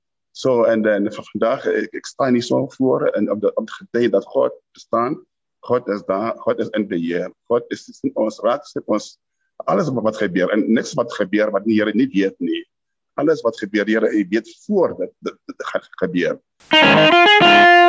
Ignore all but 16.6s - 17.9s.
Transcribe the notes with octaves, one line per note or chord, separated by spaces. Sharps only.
D#4
G#2 D#3 C#4
D#4
F4
G#4
G#2 D#3 F4